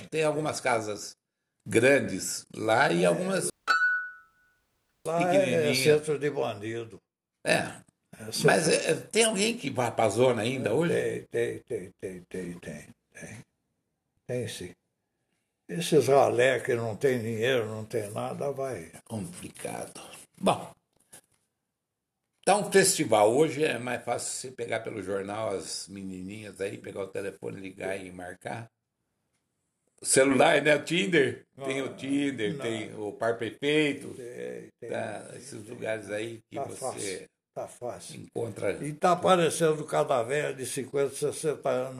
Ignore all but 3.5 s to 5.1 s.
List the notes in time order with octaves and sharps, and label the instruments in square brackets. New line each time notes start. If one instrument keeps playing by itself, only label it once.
[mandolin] E6 F#6